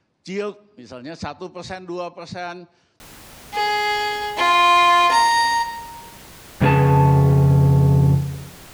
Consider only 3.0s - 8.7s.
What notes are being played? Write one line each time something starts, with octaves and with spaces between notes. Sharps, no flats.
G#4
F4
A#5
F2 C#3 C#4 G#4 B4 A5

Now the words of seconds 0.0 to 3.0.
yield misalnya 1%, 2%,